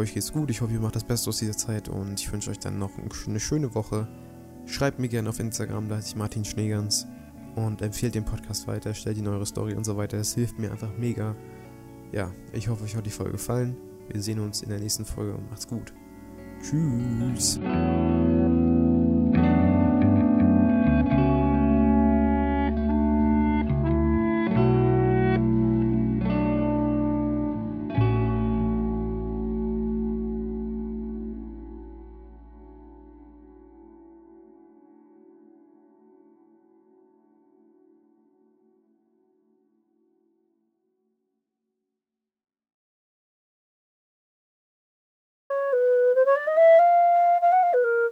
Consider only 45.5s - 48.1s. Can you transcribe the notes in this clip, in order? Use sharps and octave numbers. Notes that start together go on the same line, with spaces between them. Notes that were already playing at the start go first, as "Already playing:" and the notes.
Already playing: C#5
B4
C5
C#5
D5
D#5
E5
F5
F5
F#5
F5
B4
A#4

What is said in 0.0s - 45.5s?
euch geht's gut. Ich hoffe, ihr macht das Beste aus dieser Zeit und ich wünsche euch dann noch eine schöne Woche. Schreibt mir gerne auf Instagram, da heiße ich Martin Schneegans und empfehlt den Podcast weiter, stellt ihn eure Story und so weiter. Das hilft mir einfach mega. Ja, ich hoffe, euch hat die Folge gefallen. Wir sehen uns in der nächsten Folge und macht's gut. Tschüss.